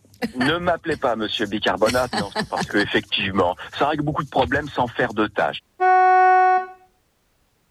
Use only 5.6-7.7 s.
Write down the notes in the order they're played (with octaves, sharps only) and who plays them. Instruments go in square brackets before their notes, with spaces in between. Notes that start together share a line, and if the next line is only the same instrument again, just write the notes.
[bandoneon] F#4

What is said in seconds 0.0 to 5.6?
Ne m'appelez pas Monsieur Bicarbonate, non, parce que effectivement, ça règle beaucoup de problèmes sans faire de tâches.